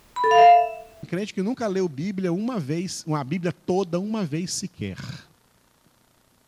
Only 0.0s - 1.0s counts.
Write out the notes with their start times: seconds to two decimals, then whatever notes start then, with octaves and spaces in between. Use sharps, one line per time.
0.16 B5
0.24 A4
0.31 F5
0.38 E5